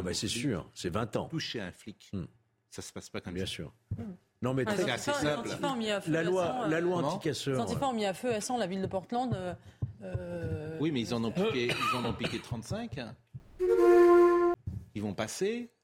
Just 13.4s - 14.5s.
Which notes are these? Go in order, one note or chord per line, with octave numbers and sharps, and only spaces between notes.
F#4
A#4
F4